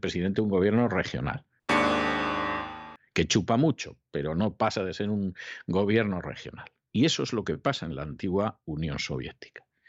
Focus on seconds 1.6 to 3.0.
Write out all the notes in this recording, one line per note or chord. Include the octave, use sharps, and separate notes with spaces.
G#1 D#2 G#2 D4 C#7